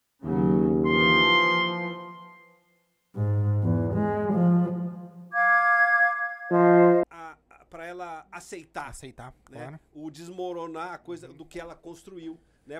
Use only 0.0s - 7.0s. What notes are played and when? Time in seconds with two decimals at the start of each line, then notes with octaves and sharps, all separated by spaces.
0.25 D#2 C#3 F#3
0.87 E3 F3 C6
3.16 G#2
3.63 E2
3.94 G#3
4.33 F3
5.33 F5 D6 G#6
6.51 F3 C5 D#5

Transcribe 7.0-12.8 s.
para ela aceitar Aceitar, né? claro. O desmoronar a coisa do que ela construiu, né?